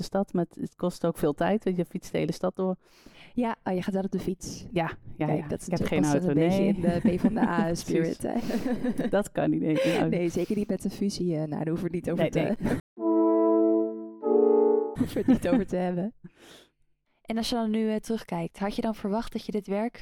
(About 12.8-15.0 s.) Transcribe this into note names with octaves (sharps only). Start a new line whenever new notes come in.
A3 E4
A#3 D4 F#4 G#4 A4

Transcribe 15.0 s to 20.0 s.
hoeven het niet over te hebben. En als je dan nu uh, terugkijkt, had je dan verwacht dat je dit werk